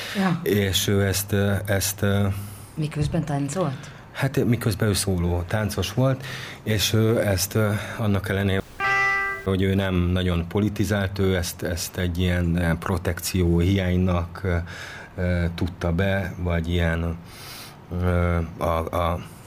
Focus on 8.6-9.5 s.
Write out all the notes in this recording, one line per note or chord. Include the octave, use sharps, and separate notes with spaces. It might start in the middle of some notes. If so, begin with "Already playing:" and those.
G4 E5